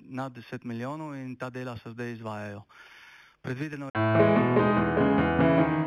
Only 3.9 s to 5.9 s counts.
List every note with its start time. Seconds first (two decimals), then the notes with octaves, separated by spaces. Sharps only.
3.95 A2
4.15 E3 G#3
4.36 B2
4.56 G#3 D#4
4.76 E2
4.97 C#3 G#3
5.18 E2
5.39 C#3 E3
5.58 D#3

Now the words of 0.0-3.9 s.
nad 10 milijonov in ta dela se zdaj izvajajo. Predvideno